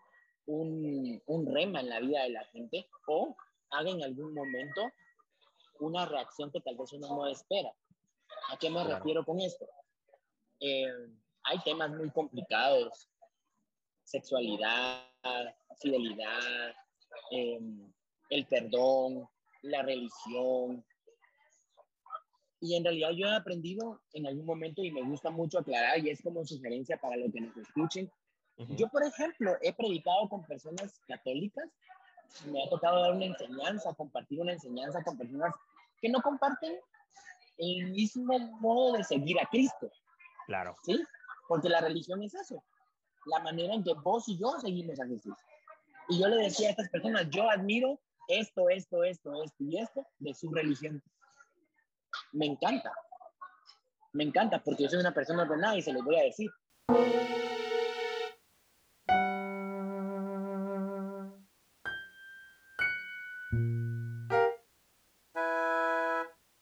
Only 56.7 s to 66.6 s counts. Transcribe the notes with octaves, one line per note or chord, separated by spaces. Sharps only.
A#3 B3 A4 A#4 F#5
G3 F#5
G6
F#6 C#7
A#2
G4 A#4 F5
E4 B4 E5 G#5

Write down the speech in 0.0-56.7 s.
un, un rema en la vida de la gente o haga en algún momento una reacción que tal vez uno no espera. ¿A qué me refiero con esto? Eh, hay temas muy complicados sexualidad, fidelidad, em, el perdón, la religión. Y en realidad yo he aprendido en algún momento y me gusta mucho aclarar y es como sugerencia para los que nos escuchen. Yo, por ejemplo, he predicado con personas católicas, me ha tocado dar una enseñanza, compartir una enseñanza con personas que no comparten el mismo modo de seguir a Cristo. Claro. ¿Sí? Porque la religión es eso, la manera en que vos y yo seguimos a Jesús. Y yo le decía a estas personas, yo admiro esto, esto, esto, esto y esto de su religión. Me encanta. Me encanta porque yo soy una persona ordenada y se los voy a decir.